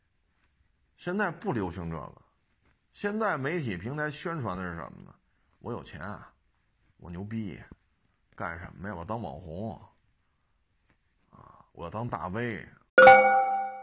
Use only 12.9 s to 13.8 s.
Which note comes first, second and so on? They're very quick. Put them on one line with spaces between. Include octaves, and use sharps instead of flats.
C5 E6 G5